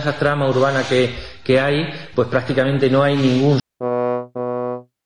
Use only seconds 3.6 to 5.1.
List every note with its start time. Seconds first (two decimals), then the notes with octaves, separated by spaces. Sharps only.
3.81 B2
4.36 B2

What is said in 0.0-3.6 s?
esa trama urbana que hay, pues prácticamente no hay ningún